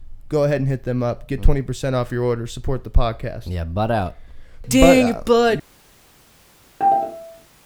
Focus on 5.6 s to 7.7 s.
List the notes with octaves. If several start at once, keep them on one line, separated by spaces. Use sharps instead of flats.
G5
E5
E5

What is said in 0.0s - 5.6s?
Go ahead and hit them up. Get 20% off your order. Support the podcast. Yeah, butt out. Ding, Ding, butt.